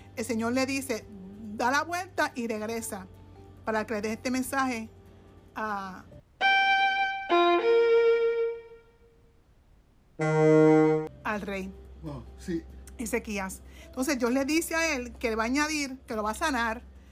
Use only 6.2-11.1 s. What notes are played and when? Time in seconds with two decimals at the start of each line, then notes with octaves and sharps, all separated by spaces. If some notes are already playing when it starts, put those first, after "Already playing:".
6.41 G5
7.29 F4
7.61 A#4
10.20 D#3